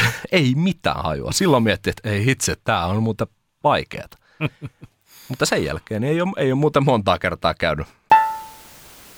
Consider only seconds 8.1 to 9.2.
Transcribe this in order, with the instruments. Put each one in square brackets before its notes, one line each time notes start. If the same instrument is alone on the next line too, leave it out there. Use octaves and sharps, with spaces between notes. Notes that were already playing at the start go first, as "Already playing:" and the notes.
[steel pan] A5